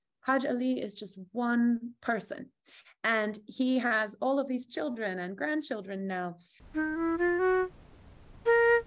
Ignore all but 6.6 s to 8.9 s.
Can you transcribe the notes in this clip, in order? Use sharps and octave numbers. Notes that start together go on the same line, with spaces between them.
D#4
E4
F4
F#4
A#4